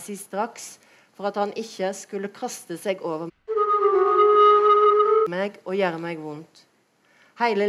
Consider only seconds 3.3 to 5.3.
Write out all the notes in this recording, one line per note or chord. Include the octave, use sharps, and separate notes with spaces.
A4
G#4
G#4
G4
F#4
G#4
A4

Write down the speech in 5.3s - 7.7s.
meg og gjøre meg vondt. Hele